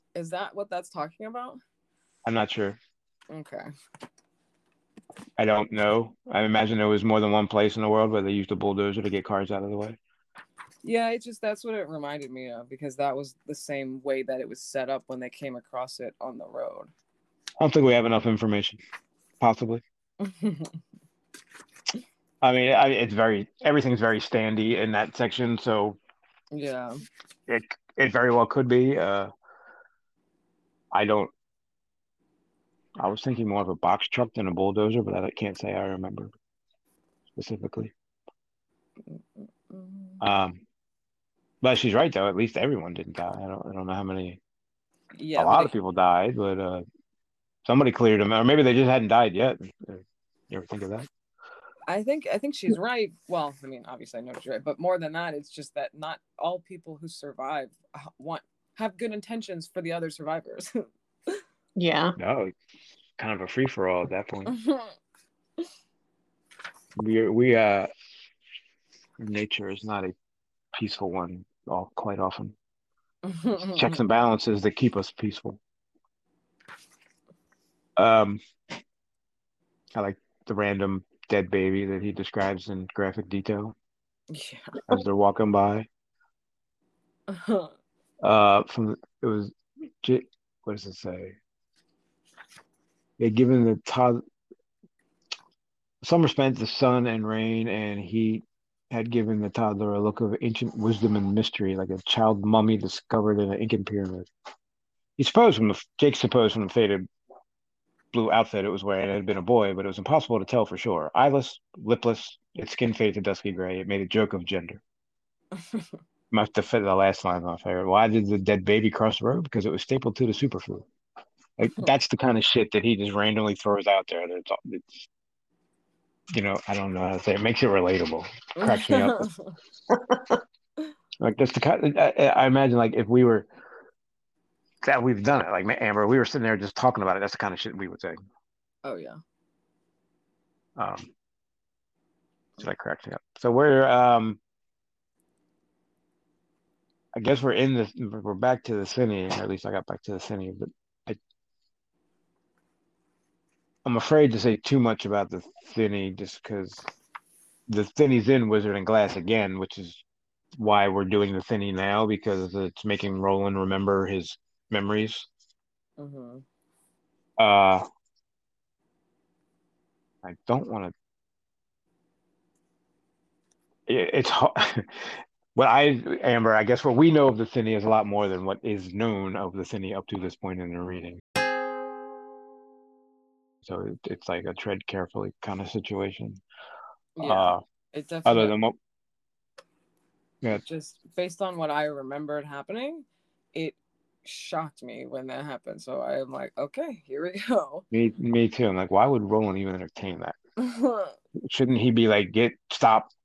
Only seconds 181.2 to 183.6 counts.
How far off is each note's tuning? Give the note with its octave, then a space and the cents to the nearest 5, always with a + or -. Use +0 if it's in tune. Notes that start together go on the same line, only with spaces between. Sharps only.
C4 +0 G#4 +5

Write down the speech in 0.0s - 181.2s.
Is that what that's talking about? I'm not sure. Okay. I don't know. I imagine there was more than one place in the world where they used a bulldozer to get cars out of the way. Yeah, it just that's what it reminded me of because that was the same way that it was set up when they came across it on the road. I don't think we have enough information. Possibly. I mean, I, it's very everything's very standy in that section, so yeah. it it very well could be. Uh, I don't. I was thinking more of a box truck than a bulldozer, but I can't say I remember specifically. Um, but she's right though. At least everyone didn't die. I don't. I don't know how many. Yeah. a lot but of people died, but uh, somebody cleared them, or maybe they just hadn't died yet. You ever think of that? I think I think she's right. Well, I mean, obviously I know she's right, but more than that, it's just that not all people who survive want have good intentions for the other survivors. Yeah. No, it's kind of a free for all at that point. We we uh, nature is not a peaceful one. All quite often, checks and balances that keep us peaceful. Um, I like the random dead baby that he describes in graphic detail yeah. as they're walking by. Uh, from it was, what does it say? They given the Todd. Summer spent the sun and rain and heat had given the toddler a look of ancient wisdom and mystery, like a child mummy discovered in an Incan pyramid. He supposed from the Jake supposed from the faded blue outfit it was wearing it had been a boy, but it was impossible to tell for sure. Eyeless, lipless, its skin faded to dusky gray. It made a joke of gender. My the, the last line my favorite. Why did the dead baby cross the road? Because it was stapled to the superfood. Like that's the kind of shit that he just randomly throws out there. That's it's, you know, I don't know how to say it. it makes it relatable. Cracks me up. Like that's the kind. I, I imagine like if we were that we've done it. Like Amber, we were sitting there just talking about it. That's the kind of shit we would say. oh yeah. Um, that cracks me up. So we're um, I guess we're in the we're back to the or at least I got back to the thinny, but I I'm afraid to say too much about the thinny just because the thinny's in Wizard and Glass again, which is why we're doing the thinny now because it's making Roland remember his memories. hmm Uh, I don't want to. It's hard. What I, Amber, I guess what we know of the thinny is a lot more than what is known of the thinny up to this point in the reading.